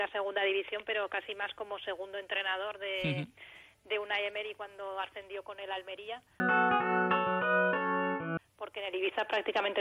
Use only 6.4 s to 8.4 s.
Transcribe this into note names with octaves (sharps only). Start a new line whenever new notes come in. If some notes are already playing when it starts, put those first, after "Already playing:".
Already playing: F#3 B3
F#4 A4
G#4
F#3 F#4 A4
A4 C#5
F#3
B4 D#5
C#4 A4 C#5
E3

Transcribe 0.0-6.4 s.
la segunda división, pero casi más como segundo entrenador de de una Emery cuando ascendió con el Almería,